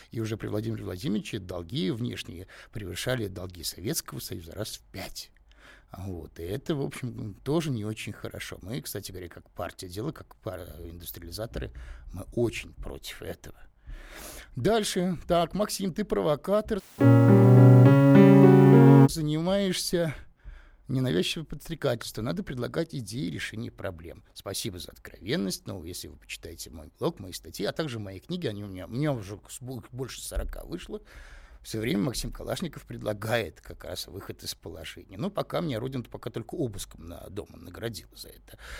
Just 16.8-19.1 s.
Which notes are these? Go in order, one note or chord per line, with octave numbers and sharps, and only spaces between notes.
A#2 C#4
G3
B2
C#4
C#3 C#4
G3
F#4
A#3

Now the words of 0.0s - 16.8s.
И уже при Владимире Владимировиче долги внешние превышали долги Советского Союза раз в пять. Вот. И это, в общем, тоже не очень хорошо. Мы, кстати говоря, как партия дела, как индустриализаторы, мы очень против этого. Дальше. Так, Максим, ты провокатор,